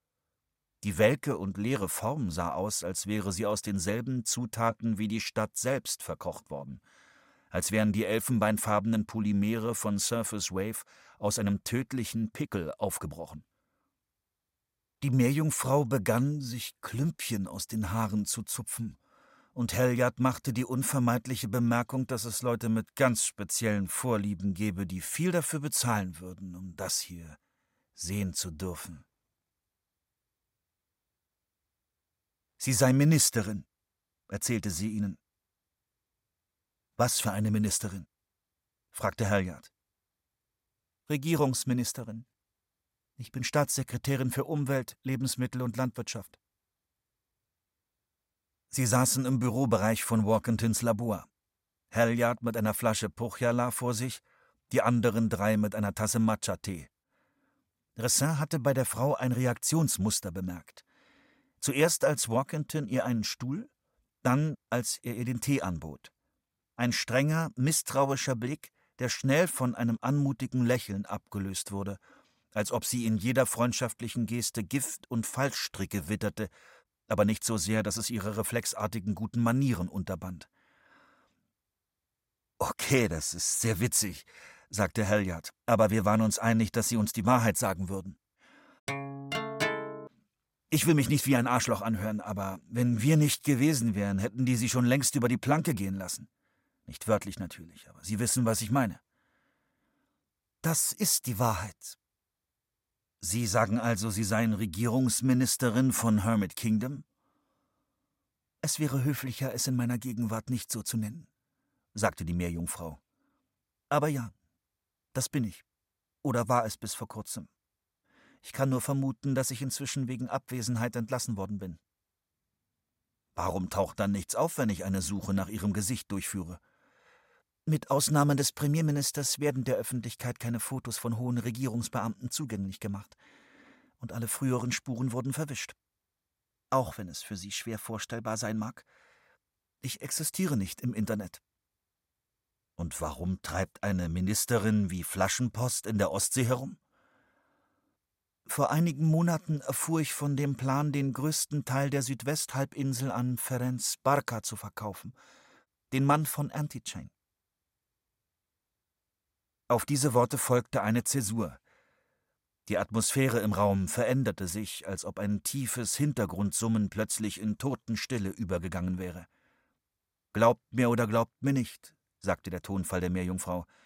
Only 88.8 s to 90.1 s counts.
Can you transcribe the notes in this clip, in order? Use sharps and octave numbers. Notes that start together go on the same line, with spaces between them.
C#3
A3 F5
G#3 E4 A4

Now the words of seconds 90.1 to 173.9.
Ich will mich nicht wie ein Arschloch anhören, aber wenn wir nicht gewesen wären, hätten die sie schon längst über die Planke gehen lassen. Nicht wörtlich natürlich, aber Sie wissen, was ich meine. Das ist die Wahrheit. Sie sagen also, Sie seien Regierungsministerin von Hermit Kingdom? Es wäre höflicher, es in meiner Gegenwart nicht so zu nennen, sagte die Meerjungfrau. Aber ja, das bin ich. Oder war es bis vor kurzem. Ich kann nur vermuten, dass ich inzwischen wegen Abwesenheit entlassen worden bin. Warum taucht dann nichts auf, wenn ich eine Suche nach Ihrem Gesicht durchführe? Mit Ausnahme des Premierministers werden der Öffentlichkeit keine Fotos von hohen Regierungsbeamten zugänglich gemacht. Und alle früheren Spuren wurden verwischt. Auch wenn es für Sie schwer vorstellbar sein mag. Ich existiere nicht im Internet. Und warum treibt eine Ministerin wie Flaschenpost in der Ostsee herum? Vor einigen Monaten erfuhr ich von dem Plan, den größten Teil der Südwesthalbinsel an Ferenc Barka zu verkaufen, den Mann von Antichain. Auf diese Worte folgte eine Zäsur. Die Atmosphäre im Raum veränderte sich, als ob ein tiefes Hintergrundsummen plötzlich in Totenstille übergegangen wäre. Glaubt mir oder glaubt mir nicht, sagte der Tonfall der Meerjungfrau.